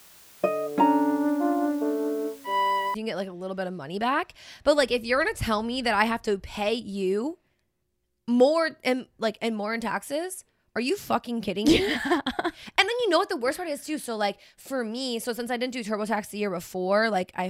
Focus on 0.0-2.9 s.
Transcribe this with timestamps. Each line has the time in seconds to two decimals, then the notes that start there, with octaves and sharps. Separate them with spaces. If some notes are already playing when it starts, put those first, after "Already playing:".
0.44 D3 D#5
0.78 C#4 D4 A#5
1.40 F4
1.81 A3
2.47 G3 B5